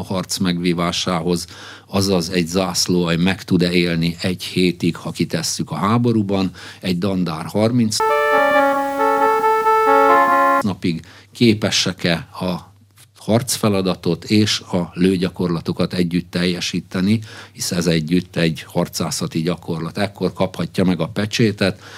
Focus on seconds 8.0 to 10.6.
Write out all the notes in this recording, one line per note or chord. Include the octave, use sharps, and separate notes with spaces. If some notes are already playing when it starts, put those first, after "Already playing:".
Already playing: A4
D5
C#4
C#4
C#4
A4
A4
A4
A4
C#4
F4
C#4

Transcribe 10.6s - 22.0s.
napig, képesek-e a harcfeladatot és a lőgyakorlatokat együtt teljesíteni, hisz ez együtt egy harcászati gyakorlat. Ekkor kaphatja meg a pecsétet